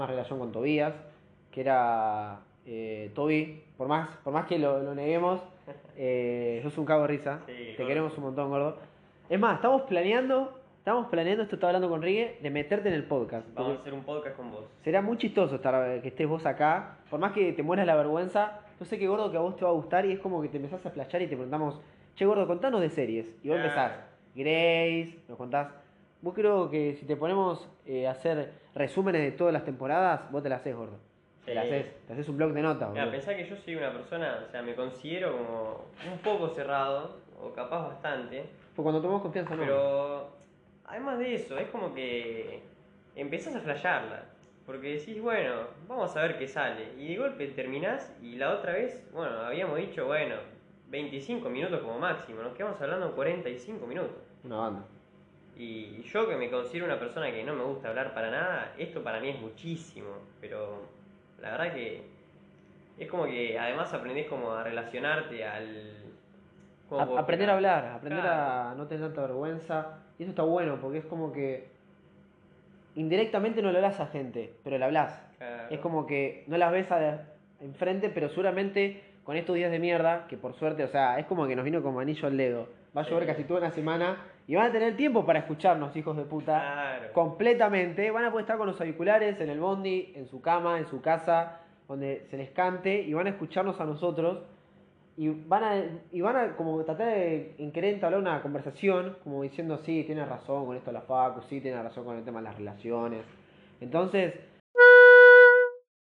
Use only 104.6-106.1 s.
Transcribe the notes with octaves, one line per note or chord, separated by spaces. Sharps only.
B4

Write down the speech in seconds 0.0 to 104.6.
más relación con Tobías, que era eh, Toby, por más, por más que lo, lo neguemos, eh, sos un cago de risa, Sí, te gordo. queremos un montón, gordo. Es más, estamos planeando, estamos planeando, esto estaba hablando con Rigue, de meterte en el podcast. Vamos a hacer un podcast con vos. Será muy chistoso estar, que estés vos acá, por más que te mueras la vergüenza, yo sé que gordo que a vos te va a gustar y es como que te empezás a flashar y te preguntamos, che gordo, contanos de series. Y vos Claro. empezás, Grace, nos contás. Vos creo que si te ponemos eh, a hacer resúmenes de todas las temporadas, vos te la haces, gordo. Te la haces, te haces un blog de notas, Mira, pensá que yo soy una persona, o sea, me considero como un poco cerrado, o capaz bastante, Porque cuando tomamos confianza no. pero además de eso, es como que empezás a flashearla, porque decís, bueno, vamos a ver qué sale, y de golpe terminás, y la otra vez, bueno, habíamos dicho, bueno, 25 minutos como máximo, nos quedamos hablando 45 minutos. Una banda. Y yo que me considero una persona que no me gusta hablar para nada, esto para mí es muchísimo, pero la verdad que es como que además aprendés como a relacionarte al... ¿cómo A- aprender a hablar, aprender Claro. a no tener tanta vergüenza. Y eso está bueno porque es como que indirectamente no le hablas a gente, pero le hablas. Claro. Es como que no las ves a- enfrente, pero seguramente con estos días de mierda, que por suerte, o sea, es como que nos vino como anillo al dedo. Va a llover casi toda una semana y van a tener tiempo para escucharnos, hijos de puta, Claro. completamente. Van a poder estar con los auriculares en el bondi, en su cama, en su casa, donde se les cante y van a escucharnos a nosotros y van a, y van a como tratar de en querer entablar una conversación, como diciendo, sí, tiene razón con esto de la facu, sí, tiene razón con el tema de las relaciones. Entonces,